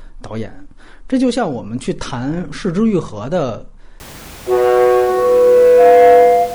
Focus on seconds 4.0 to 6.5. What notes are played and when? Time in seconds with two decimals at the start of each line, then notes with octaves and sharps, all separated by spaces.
4.47 B2 F#4
5.09 A3 E4 B4
5.78 F5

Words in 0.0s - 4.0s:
导演。这就像我们去谈《失之愈合》的